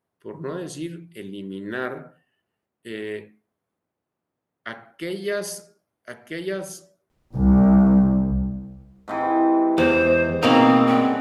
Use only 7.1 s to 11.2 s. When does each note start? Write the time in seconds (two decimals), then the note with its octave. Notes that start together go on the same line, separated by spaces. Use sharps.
7.34 C2
9.08 G#2 C3 E3
9.78 E2 C5
10.43 G#2 B2 A#3 C4 D#4
10.87 G2 C#3 C4 F#5